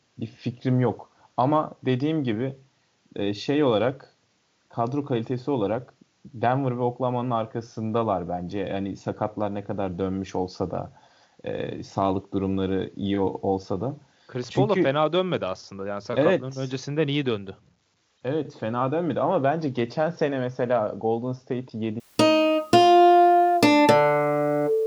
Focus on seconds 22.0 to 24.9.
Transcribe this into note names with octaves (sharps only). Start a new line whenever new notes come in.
D#4
F4
D4
D3